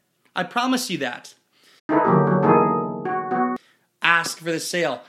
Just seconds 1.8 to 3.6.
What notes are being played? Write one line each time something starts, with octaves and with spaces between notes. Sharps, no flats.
D#4 E4 A4 B4
D3 F#3 A#3 G4
F#3
E3 A#3 D#4 G#4 A4
F#4
B3 F#4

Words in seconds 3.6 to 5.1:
Ask for the sale.